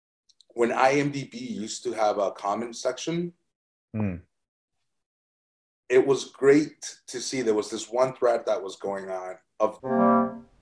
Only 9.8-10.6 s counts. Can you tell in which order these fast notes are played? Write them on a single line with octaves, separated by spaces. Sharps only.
C3 A#3 G3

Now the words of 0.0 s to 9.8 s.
when IMDb used to have a comment section. Mm. It was great to see there was this one thread that was going on of